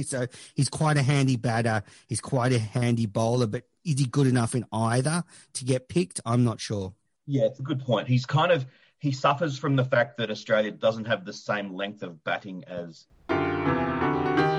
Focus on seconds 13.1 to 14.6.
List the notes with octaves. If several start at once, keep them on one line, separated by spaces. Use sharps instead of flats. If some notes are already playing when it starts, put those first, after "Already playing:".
F#2 D3 F4 G4
E2 C3 E3
F2 D3 F#4
G4
F#4
D#3 G4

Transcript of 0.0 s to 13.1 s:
So he's quite a handy batter. He's quite a handy bowler, but is he good enough in either to get picked? I'm not sure. Yeah, it's a good point. He's kind of he suffers from the fact that Australia doesn't have the same length of batting as